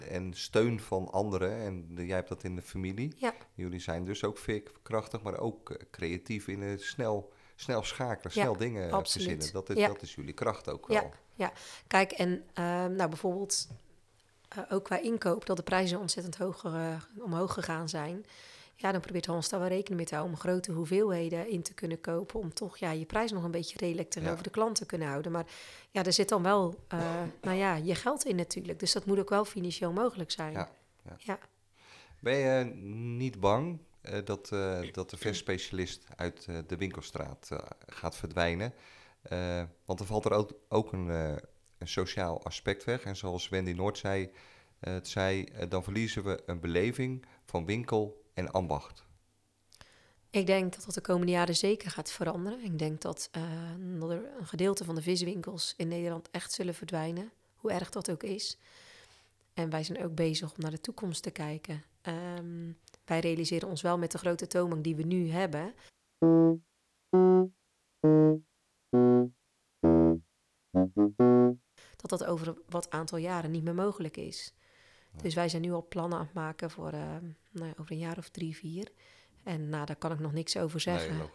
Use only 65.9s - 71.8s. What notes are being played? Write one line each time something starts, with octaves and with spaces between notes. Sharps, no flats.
E3
F#3
D#3
B2
E2
F#2
G#2
B2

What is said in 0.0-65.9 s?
en steun van anderen. En de- jij hebt dat in de familie. Ja, Jullie zijn dus ook veerkrachtig, maar ook eh, creatief in het snel, snel schakelen, snel dingen absoluut. verzinnen. Dat is, dat is jullie kracht ook wel. Ja, kijk, en ehm, nou bijvoorbeeld eh, ook qua inkoop, dat de prijzen ontzettend hoog, eh, omhoog gegaan zijn. Ja, dan probeert Hans daar wel rekening mee te houden om grote hoeveelheden in te kunnen kopen. Om toch ja, je prijs nog een beetje redelijk tegenover Ja. de klant te kunnen houden. Maar ja, er zit dan wel eh, nou ja, je geld in natuurlijk. Dus dat moet ook wel financieel mogelijk zijn. Ja, ja. ja. Ben je niet bang dat, eh, dat de verspecialist uit eh, de winkelstraat eh, gaat verdwijnen? Eh, want er valt er ook, ook een, eh, een sociaal aspect weg. En zoals Wendy Noord zei, eh, het zei eh, dan verliezen we een beleving van winkel en ambacht. Ik denk dat dat de komende jaren zeker gaat veranderen. Ik denk dat, eh, dat er een gedeelte van de viswinkels in Nederland echt zullen verdwijnen. Hoe erg dat ook is. En wij zijn ook bezig om naar de toekomst te kijken. Ehm, wij realiseren ons wel met de grote toonbank die we nu hebben,